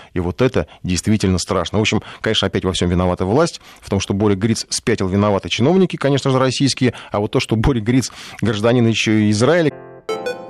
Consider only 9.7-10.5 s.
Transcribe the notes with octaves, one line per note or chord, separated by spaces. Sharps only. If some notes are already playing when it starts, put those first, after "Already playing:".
Already playing: F2 C3 F3
B1 A2 F3 G#3 C4 A4
B4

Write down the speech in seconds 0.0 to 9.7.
И вот это действительно страшно. В общем, конечно, опять во всем виновата власть власть, в том, что Боря Гриц спятил виноваты чиновники, конечно же, российские, а вот то, что Боря Гриц гражданин еще и Израиля,